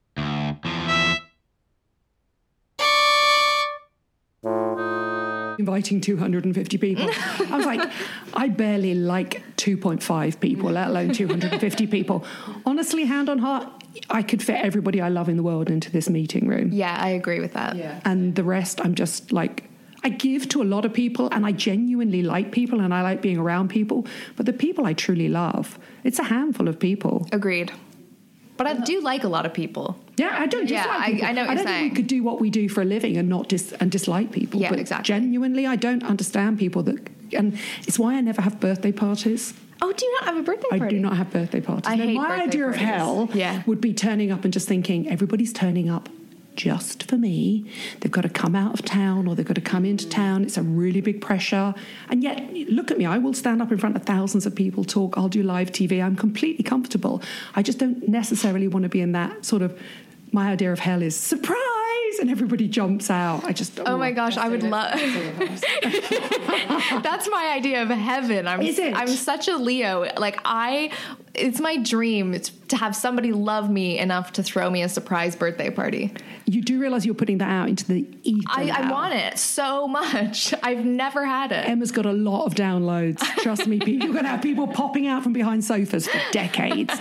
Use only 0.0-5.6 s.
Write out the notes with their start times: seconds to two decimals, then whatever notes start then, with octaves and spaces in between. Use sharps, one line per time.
0.18 D2
0.65 E2 F3
0.88 E5
2.79 D5 C#6
4.45 A2 F4
4.77 A2 D#4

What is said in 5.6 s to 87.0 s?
inviting two hundred and fifty people. I was like, I barely like two point five people, let alone two hundred and fifty people. Honestly, hand on heart, I could fit everybody I love in the world into this meeting room. Yeah, I agree with that. Yeah. and the rest i'm just like i give to a lot of people and i genuinely like people and i like being around people but the people i truly love it's a handful of people Agreed. But I do like a lot of people. Yeah, I don't Yeah, dislike I- people. I know what I don't saying. think we could do what we do for a living and not dis- and dislike people. Yeah, but exactly. Genuinely, I don't understand people that, and it's why I never have birthday parties. Oh, do you not have a birthday party? I do not have birthday parties. I No, hate my idea of hell Yeah. would be turning up and just thinking everybody's turning up just for me. They've got to come out of town or they've got to come into town. It's a really big pressure. And yet, look at me. I will stand up in front of thousands of people, talk. I'll do live TV. I'm completely comfortable. I just don't necessarily want to be in that sort of. My idea of hell is surprise, and everybody jumps out. I just. Oh my gosh, I would love. That's my idea of heaven. I'm Is it? I'm such a Leo. Like I it's my dream it's to have somebody love me enough to throw me a surprise birthday party. You do realize you're putting that out into the ether. I, I want it so much. I've never had it. Emma's got a lot of downloads. Trust me, people- you're going to have people popping out from behind sofas for decades